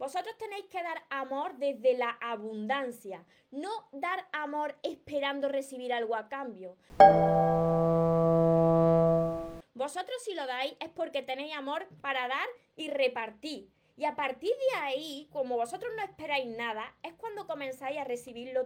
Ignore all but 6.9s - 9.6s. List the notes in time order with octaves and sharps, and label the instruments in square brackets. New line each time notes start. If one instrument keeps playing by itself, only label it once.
[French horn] E3 [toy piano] D5 G5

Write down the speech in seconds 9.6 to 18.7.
Vosotros si lo dais es porque tenéis amor para dar y repartir. Y a partir de ahí, como vosotros no esperáis nada, es cuando comenzáis a recibirlo